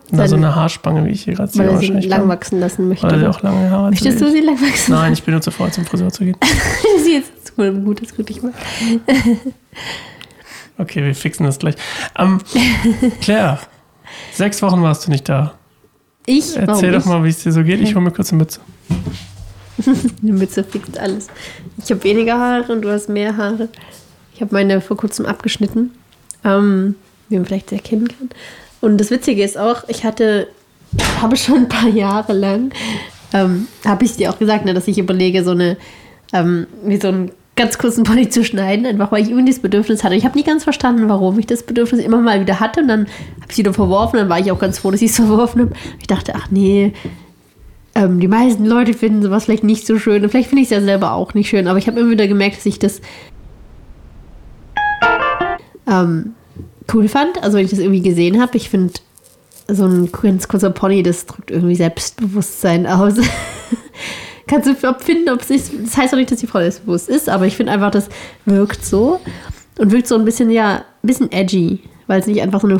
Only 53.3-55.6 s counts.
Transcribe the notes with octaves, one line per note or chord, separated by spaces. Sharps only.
G#5
E4 A4 A#4 F5
C5 D5
F4 G4